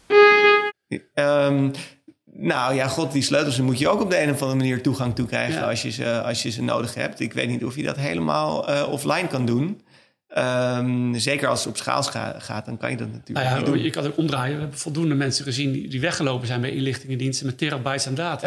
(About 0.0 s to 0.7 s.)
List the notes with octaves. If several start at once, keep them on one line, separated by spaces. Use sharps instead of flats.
G#4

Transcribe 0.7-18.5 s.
ehm, nou ja, god, die sleutels moet je ook op de een of andere manier toegang toe krijgen Ja. als, je ze, als je ze nodig hebt. Ik weet niet of je dat helemaal eh, offline kan doen. Ehm, zeker als het op schaal scha- gaat, dan kan je dat natuurlijk Nou niet ja, doen. je kan het ook omdraaien. We hebben voldoende mensen gezien die, die weggelopen zijn bij inlichtingendiensten met terabytes aan data.